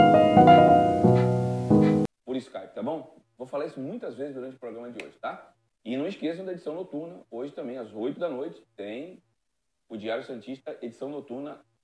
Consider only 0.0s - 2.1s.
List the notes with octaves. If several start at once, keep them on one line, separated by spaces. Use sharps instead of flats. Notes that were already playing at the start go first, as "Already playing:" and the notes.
Already playing: D#3 G#3 B3 F5
D#5
D#3 F#3 B3 F#5
F5
D#5
F5
B2 F#3 B3
D#3 G#3 B3